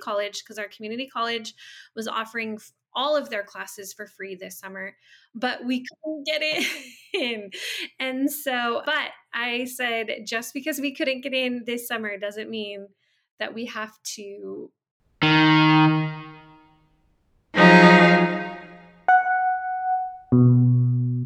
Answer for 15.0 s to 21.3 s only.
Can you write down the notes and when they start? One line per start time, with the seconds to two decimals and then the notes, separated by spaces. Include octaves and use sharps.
15.23 D#3
17.56 F3 F#3 D#4 G#4 F5
19.08 F#5
20.32 B2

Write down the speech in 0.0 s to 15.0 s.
college because our community college was offering all of their classes for free this summer but we couldn't get in. And so but i said just because we couldn't get in this summer doesn't mean that we have to